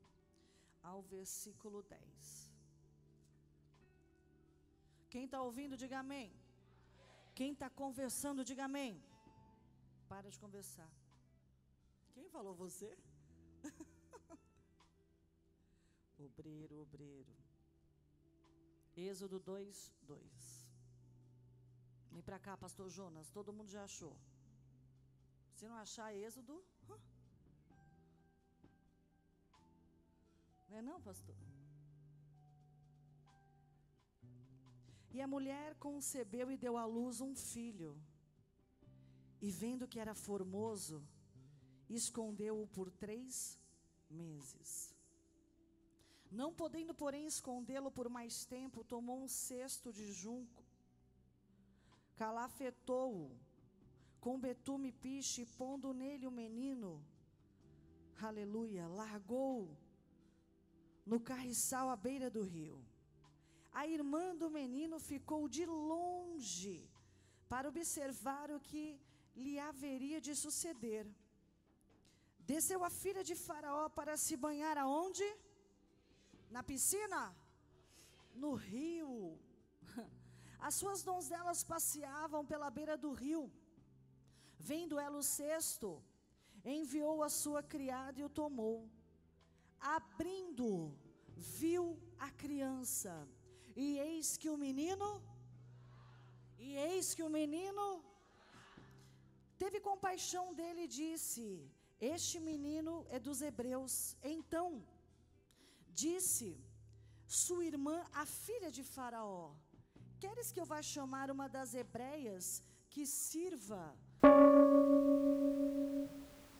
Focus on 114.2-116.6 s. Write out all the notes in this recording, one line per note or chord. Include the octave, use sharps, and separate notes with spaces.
C#4 C#5 D5